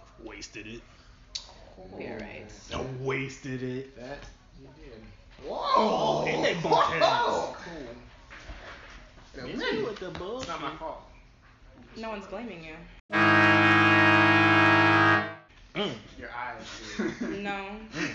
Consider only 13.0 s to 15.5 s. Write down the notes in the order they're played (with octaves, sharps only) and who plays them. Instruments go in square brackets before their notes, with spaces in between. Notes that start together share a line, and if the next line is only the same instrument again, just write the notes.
[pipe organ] G#2 D#3 D#4 E4